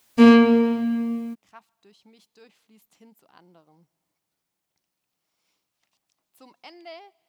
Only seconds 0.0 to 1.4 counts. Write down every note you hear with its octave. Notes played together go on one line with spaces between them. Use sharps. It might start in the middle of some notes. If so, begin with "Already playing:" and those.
A#3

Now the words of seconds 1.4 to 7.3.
Kraft durch mich durchfließt hin zu anderen. Zum Ende